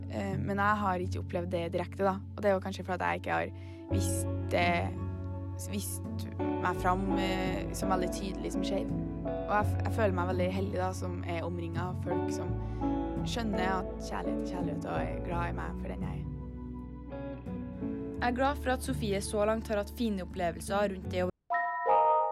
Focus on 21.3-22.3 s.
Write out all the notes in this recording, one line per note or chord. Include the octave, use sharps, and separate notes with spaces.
F5 B5 E6 A#6
A#4 C5 D#5 G#5 A#5 D#6